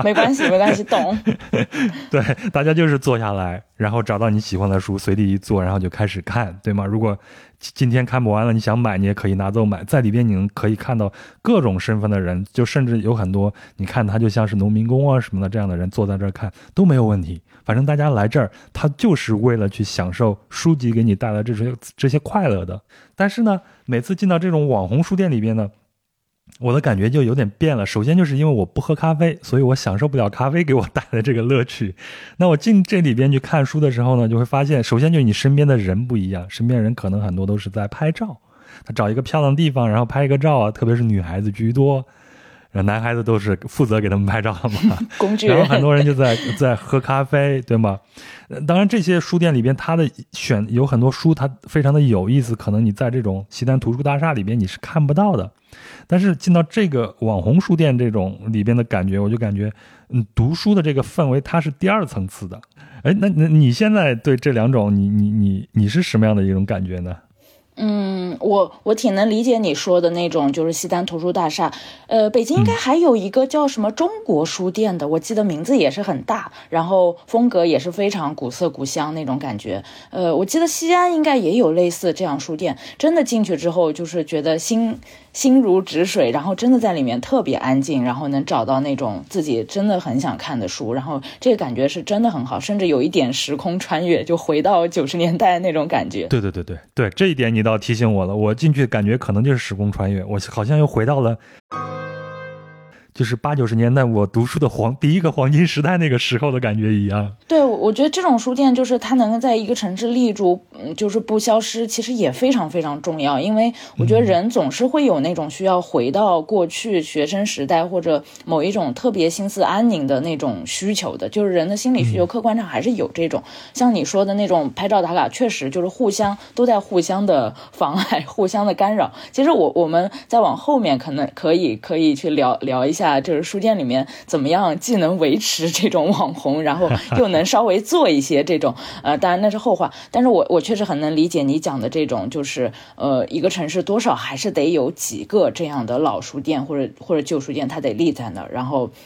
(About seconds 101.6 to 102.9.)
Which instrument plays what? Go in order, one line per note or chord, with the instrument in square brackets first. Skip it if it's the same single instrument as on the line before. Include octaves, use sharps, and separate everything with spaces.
[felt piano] G#2 [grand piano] D#3 B3 [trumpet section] C5 [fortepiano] C#6 D#6